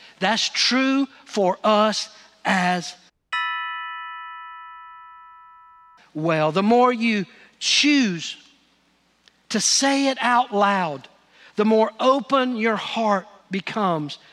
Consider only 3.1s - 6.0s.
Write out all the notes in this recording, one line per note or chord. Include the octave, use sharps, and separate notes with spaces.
B5 E6 A6 B6 D#7 F#7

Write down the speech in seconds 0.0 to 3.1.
That's true for us as